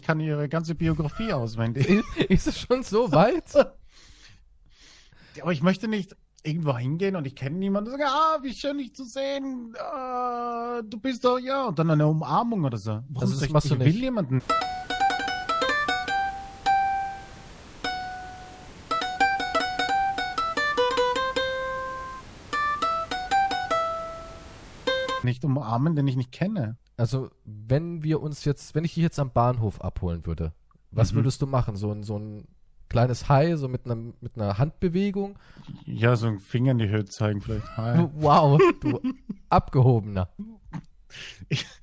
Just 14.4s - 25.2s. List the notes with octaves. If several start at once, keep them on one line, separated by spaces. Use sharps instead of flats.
E5
F#5
F#5
G5
F#5
G5
F#5
E5
C5
D5
F#5
G5
G5
F#5
E5
F#5
G5
F#5
E5
F#5
F#5
G5
F#5
E5
D5
B4
C5
B4
C5
C5
D5
E5
F#5
G5
F#5
E5
C5
C5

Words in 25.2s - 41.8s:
nicht umarmen, den ich nicht kenne. Also, wenn wir uns jetzt, wenn ich dich jetzt am Bahnhof abholen würde, was mhm. würdest du machen? So ein, so ein kleines Hai, so mit, einem, mit einer Handbewegung? Ja, so ein Finger in die Höhe zeigen vielleicht. Hi. Wow, du Abgehobener. Ich,